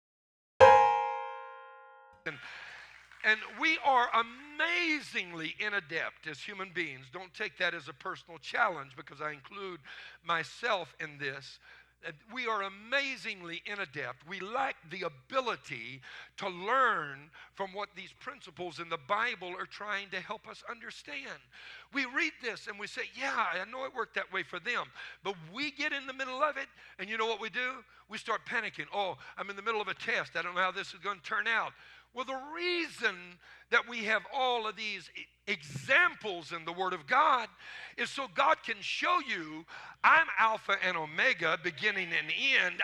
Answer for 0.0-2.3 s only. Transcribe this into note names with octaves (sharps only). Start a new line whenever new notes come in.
A#4 C5 G#5 B5